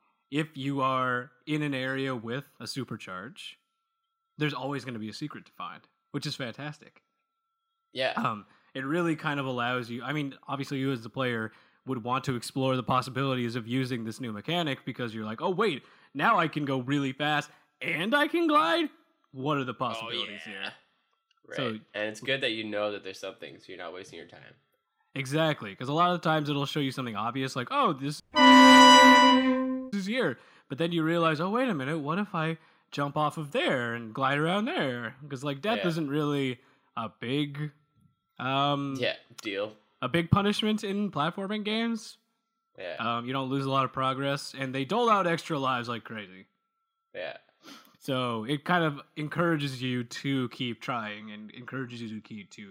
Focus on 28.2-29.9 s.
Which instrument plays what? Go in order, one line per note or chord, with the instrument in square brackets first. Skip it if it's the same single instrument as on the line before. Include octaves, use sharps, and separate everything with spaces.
[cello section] C4 [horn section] D4 B5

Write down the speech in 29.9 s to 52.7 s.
is here, but then you realize, oh, wait a minute, what if I jump off of there and glide around there? Because like death Yeah. isn't really a big, um, Yeah. Deal. A big punishment in platforming games. Yeah. Um, you don't lose a lot of progress, and they dole out extra lives like crazy. yeah. So it kind of encourages you to keep trying and encourages you to keep to